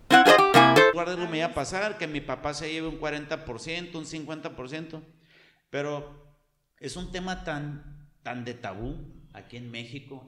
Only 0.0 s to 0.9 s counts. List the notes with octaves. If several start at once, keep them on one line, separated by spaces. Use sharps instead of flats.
C4 E4 F#5
F4 G#4 B4 C5 D#5
G4
C3 A#3 E4 G#5
A4 C5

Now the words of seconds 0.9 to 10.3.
guarda no me iba a pasar, que mi papá se lleve un 40%, un 50%, pero es un tema tan, tan de tabú aquí en México,